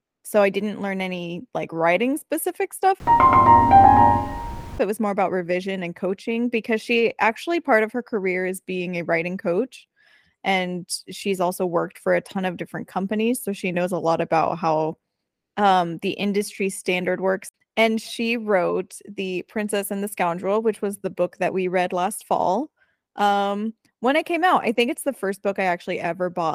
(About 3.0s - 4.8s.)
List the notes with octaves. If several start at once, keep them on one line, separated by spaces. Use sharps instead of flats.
A#5
C6
C6
A#5
G5
G#5
A#5